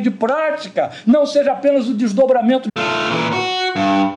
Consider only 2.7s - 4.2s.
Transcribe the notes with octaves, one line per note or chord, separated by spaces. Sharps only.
A3 F4
A#2 E3
F#4
G2